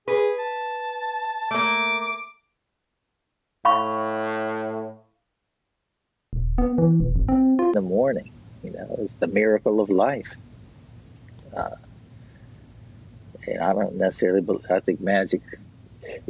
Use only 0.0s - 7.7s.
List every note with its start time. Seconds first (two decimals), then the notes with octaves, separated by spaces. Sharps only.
0.08 G#4 B4
0.39 A5
1.51 A3 A#3 D6
3.65 A2 F5 B5 C#6
6.33 D#1
6.58 B3
6.78 E3
7.00 E1
7.16 G#1
7.28 C4
7.59 F4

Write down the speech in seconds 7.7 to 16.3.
the morning. You know, it's the miracle of life. Uh, and I don't necessarily, bel I think magic,